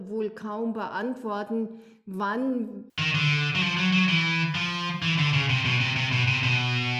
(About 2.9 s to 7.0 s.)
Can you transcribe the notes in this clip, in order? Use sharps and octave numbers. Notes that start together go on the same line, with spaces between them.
D#3
D3
F#3
F3
F#3
F#3
E3
F3
E3
D3
C#3
C3
B2
C3
C3
B2
C3
B2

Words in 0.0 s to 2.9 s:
wohl kaum beantworten, wann